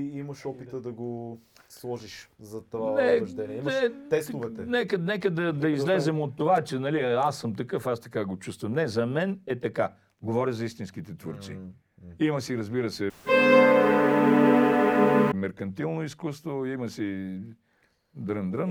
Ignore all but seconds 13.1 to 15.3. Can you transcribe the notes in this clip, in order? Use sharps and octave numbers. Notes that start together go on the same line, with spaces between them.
D3 G#3 B3 C5